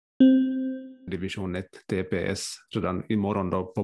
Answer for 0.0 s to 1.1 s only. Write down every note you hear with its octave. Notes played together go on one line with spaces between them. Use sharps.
C4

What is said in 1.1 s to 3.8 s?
division 1, TPS, redan imorgon då på